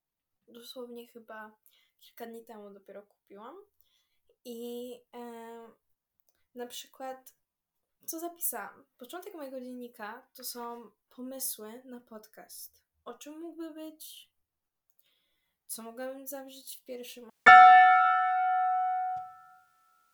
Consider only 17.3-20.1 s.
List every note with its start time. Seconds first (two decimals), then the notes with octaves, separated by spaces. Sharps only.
17.46 F#5 E6 F6 A6 C#7